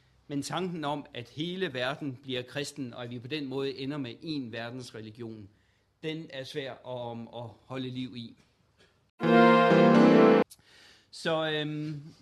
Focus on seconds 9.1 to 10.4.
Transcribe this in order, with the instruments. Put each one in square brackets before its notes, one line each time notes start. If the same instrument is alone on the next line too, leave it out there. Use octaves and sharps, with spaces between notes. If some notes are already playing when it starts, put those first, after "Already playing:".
[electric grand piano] E3 [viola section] A#3 F4 C5
[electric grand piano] E3 G3
[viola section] E3 A3 C4 [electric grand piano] A#3 D4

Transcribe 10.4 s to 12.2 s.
Så, øhm,